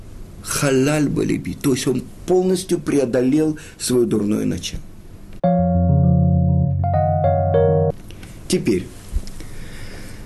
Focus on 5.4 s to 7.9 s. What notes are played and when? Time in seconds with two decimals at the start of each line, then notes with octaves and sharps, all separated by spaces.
5.44 F3 C#5 F5
5.59 F2
5.74 F2
5.89 C#3
6.04 F3
6.19 F2
6.34 F2
6.49 C#3
6.64 F#2
6.79 F#2 F5
6.94 D#3 D#5 F#5
7.09 D#3
7.24 F#2 C#5 F5
7.39 F#2
7.54 D#3 A#4 C#5
7.69 D#3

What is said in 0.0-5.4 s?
халаль балиби, то есть он полностью преодолел свое дурное начало.